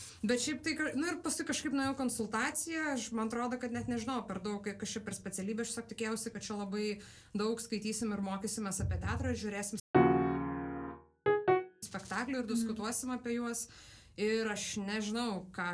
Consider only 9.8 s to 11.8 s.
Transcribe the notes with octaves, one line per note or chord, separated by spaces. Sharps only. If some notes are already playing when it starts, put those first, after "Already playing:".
D#2 C#3 F3 F#4
G#4
F#4